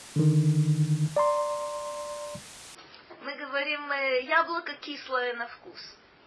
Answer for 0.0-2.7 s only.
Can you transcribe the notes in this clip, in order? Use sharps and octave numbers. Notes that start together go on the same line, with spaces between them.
D3 D#3
D5 A#5 C6